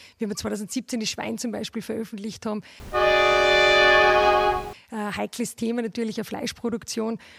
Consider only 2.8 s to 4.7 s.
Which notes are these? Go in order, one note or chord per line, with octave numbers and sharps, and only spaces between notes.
F#4 G#4 D5 D#5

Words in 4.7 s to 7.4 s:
äh, heikles Thema natürlich, eine Fleischproduktion.